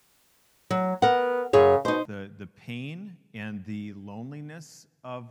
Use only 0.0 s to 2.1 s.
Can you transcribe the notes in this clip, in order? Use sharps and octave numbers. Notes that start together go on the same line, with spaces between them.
F#3
B3 A#4 F#5
F#2 C#3 G#4 C#5
B2 D#4 C5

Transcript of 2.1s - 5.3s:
the, the pain and the loneliness of